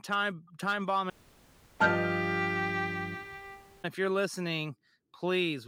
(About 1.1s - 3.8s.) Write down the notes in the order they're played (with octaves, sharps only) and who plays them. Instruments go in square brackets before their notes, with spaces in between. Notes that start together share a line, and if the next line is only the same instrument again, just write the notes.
[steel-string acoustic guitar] G2 F3 D#5 [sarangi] G4 [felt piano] A5 F6 G6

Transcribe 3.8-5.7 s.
if you're listening, please,